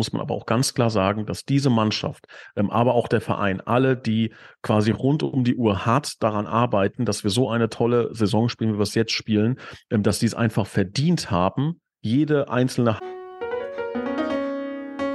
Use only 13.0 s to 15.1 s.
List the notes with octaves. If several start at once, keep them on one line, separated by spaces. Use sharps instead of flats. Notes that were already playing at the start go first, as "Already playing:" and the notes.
Already playing: F#4
A#4
B4
C#5
A#4
B3
C#4
D#4
C#4
C#4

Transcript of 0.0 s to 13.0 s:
muss man aber auch ganz klar sagen, dass diese Mannschaft, ähm, aber auch der Verein, alle, die quasi rund um die Uhr hart daran arbeiten, dass wir so eine tolle Saison spielen, wie wir es jetzt spielen, ähm, dass die es einfach verdient haben, jede einzelne